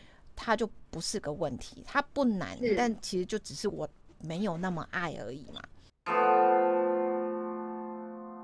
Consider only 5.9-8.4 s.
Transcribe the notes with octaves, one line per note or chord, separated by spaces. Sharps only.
F3 A3 B3 F#4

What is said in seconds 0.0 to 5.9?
它就不是个问题，它不难，但其实就只是我没有那么爱而已嘛。